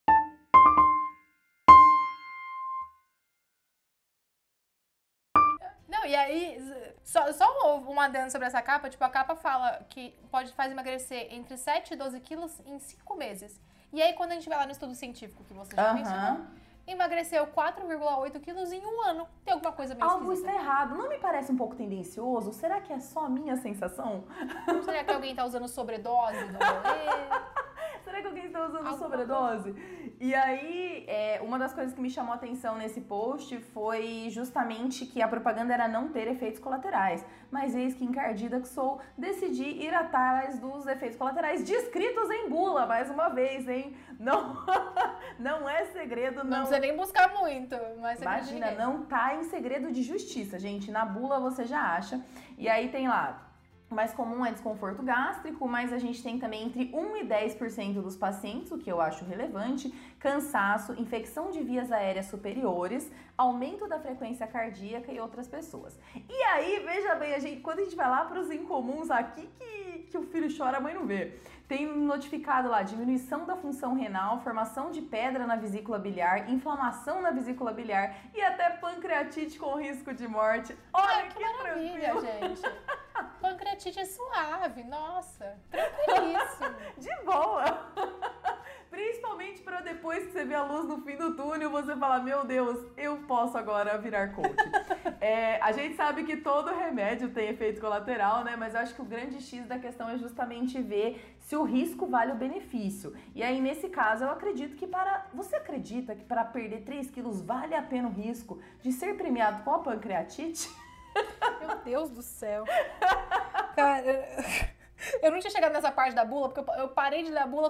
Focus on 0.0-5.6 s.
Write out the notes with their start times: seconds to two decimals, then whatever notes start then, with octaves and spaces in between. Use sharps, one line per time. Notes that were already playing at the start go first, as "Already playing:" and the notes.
0.08 A5
0.54 C6
0.66 D6
0.77 C6
1.68 C6
5.36 D6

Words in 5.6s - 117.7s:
Não, e aí, só, só um um adendo sobre essa capa, tipo, a capa fala que pode fazer emagrecer entre 7 e 12 quilos em 5 meses. E aí, quando a gente vai lá no estudo científico que você já Aham. mencionou, emagreceu 4,8 quilos em um ano. Tem alguma coisa meio Algo está esquisita. errado. Não me parece um pouco tendencioso? Será que é só a minha sensação? Será que alguém tá usando sobredose do rolê? Será que alguém está usando Alguma sobredose? E aí, é, uma das coisas que me chamou a atenção nesse post foi justamente que a propaganda era não ter efeitos colaterais. Mas eis que encardida que sou, decidi ir atrás dos efeitos colaterais descritos em bula, mais uma vez, hein? Não, não é segredo, Não não. Precisa nem buscar muito, mas Imagina, não tá em segredo de justiça, gente. Na bula você já acha. E aí tem lá. O mais comum é desconforto gástrico, mas a gente tem também entre 1 e 10% dos pacientes, o que eu acho relevante, cansaço, infecção de vias aéreas superiores, aumento da frequência cardíaca e outras pessoas. E aí, veja bem, a gente, quando a gente vai lá para os incomuns aqui que, que o filho chora, a mãe não vê. Tem notificado lá diminuição da função renal, formação de pedra na vesícula biliar, inflamação na vesícula biliar e até pancreatite com risco de morte. Olha Ah, que, que maravilha, tranquilo. gente. Pancreatite é suave, nossa. Tranquilíssimo. De boa. Principalmente para depois que você vê a luz no fim do túnel, você falar, meu Deus, eu posso agora virar coach. É, a gente sabe que todo remédio tem efeito colateral, né? Mas eu acho que o grande X da questão é justamente ver se o risco vale o benefício. E aí, nesse caso, eu acredito que para. Você acredita que para perder 3 quilos vale a pena o risco de ser premiado com a pancreatite? Meu Deus do céu. Cara, eu não tinha chegado nessa parte da bula, porque eu- parei de ler a bula